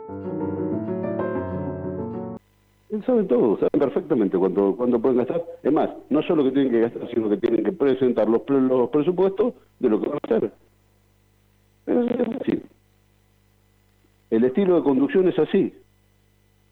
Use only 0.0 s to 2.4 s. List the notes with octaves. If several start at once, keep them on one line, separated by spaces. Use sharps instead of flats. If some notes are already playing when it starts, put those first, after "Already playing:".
Already playing: A4
G2
D#3 F#3
G2 A#4
D#3 F#3
A2
F#3
A2 D5
F#3 C5
F#2
D3 F#3
F#2
D3 F#3
A#2 A4
F#3 F#4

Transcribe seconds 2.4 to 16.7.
Saben todo, saben perfectamente cuánto, cuánto pueden gastar. Es más, no solo que tienen que gastar, sino que tienen que presentar los, los presupuestos de lo que van a hacer. Es así. El estilo de conducción es así.